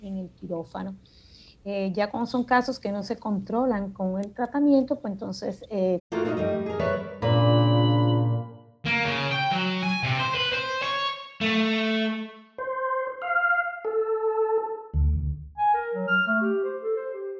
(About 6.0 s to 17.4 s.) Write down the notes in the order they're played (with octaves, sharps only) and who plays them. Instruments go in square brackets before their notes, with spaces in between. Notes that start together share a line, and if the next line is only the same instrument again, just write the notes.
[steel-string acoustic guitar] A3 A#3 F4 F#4 A4 A#4
D#4 F#4 A#4 C#5 D#5 E5
G3 A3 D#5
G#4 A#4
G3 A#4 B4 C#5 D5 E5
[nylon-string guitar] A#2 A#3 [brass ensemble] C#3 F3 D4 [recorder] B5
[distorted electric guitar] A#3
C#3
G5
F#3
G#5
C3
C5
B4
C5
C#5
[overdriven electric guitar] A3
[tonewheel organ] C5
F5
A4
D2
[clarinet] G#5
A#4
F#3
F6
A3
G4
C5
A4
C5
G4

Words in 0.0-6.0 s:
en el quirófano. Eh, ya cuando son casos que no se controlan con el tratamiento, pues entonces eh,